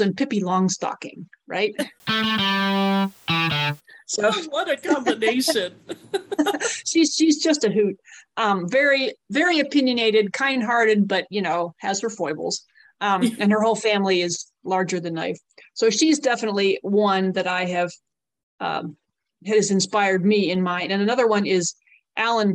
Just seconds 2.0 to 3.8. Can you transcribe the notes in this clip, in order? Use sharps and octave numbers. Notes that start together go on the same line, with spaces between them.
A3
A3
G3
E3
D3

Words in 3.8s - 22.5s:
So what a combination. she's she's just a hoot. Um, very very opinionated, kind-hearted, but you know has her foibles. Um, and her whole family is larger than life. So she's definitely one that I have um, has inspired me in mine. And another one is Alan